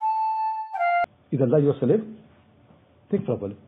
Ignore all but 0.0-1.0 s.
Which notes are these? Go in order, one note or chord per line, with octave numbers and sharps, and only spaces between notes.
A5
G5
F5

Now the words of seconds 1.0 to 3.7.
Is Allah your slave? Think properly.